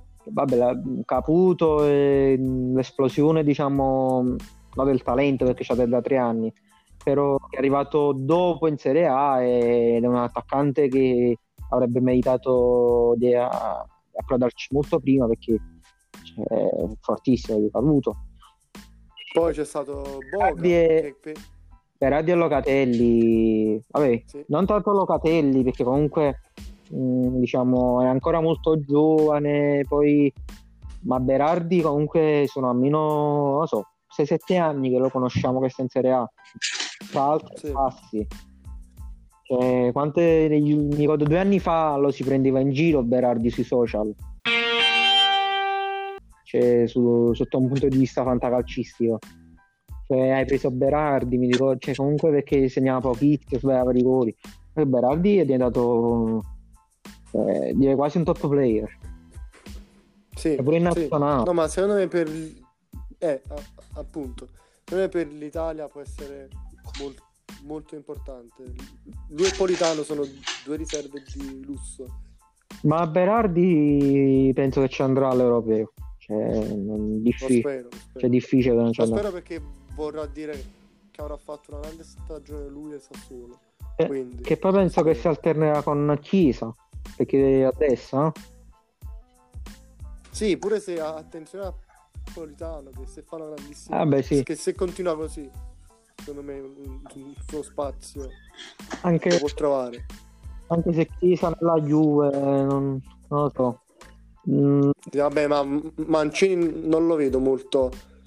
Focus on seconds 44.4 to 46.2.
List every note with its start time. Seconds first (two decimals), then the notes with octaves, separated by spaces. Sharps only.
44.47 A#3
44.80 G4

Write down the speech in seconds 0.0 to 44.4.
Vabbè, la- Caputo e l'esplosione, diciamo, no, del talento perché c'ha da tre anni, però è arrivato dopo in Serie A ed è un attaccante che avrebbe meritato di a- approdarci molto prima perché cioè, è fortissimo di Caputo. Poi c'è stato Boga. Berardi e- che Berardi e Locatelli, vabbè, Sì. non tanto Locatelli perché comunque mh, diciamo è ancora molto giovane, poi ma Berardi comunque sono almeno, non so, 6-7 anni che lo conosciamo che sta in Serie A. Tra altri Sì. passi. Cioè, quante, mi ricordo due anni fa lo si prendeva in giro Berardi sui social,